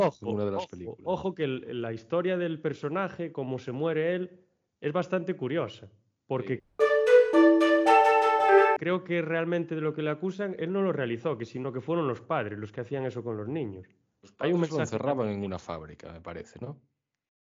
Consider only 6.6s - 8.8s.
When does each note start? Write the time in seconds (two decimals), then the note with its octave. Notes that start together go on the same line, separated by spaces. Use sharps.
6.79 A4 D5
7.06 B4
7.32 E4 D5
7.60 D5
7.85 A4 D5 G5
8.04 A4
8.21 A4
8.39 A4 D5 G5
8.48 G4
8.57 A4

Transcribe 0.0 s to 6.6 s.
ojo, una de las ojo, películas. ojo que el- la historia del personaje, cómo se muere él, es bastante curiosa. Porque Sí.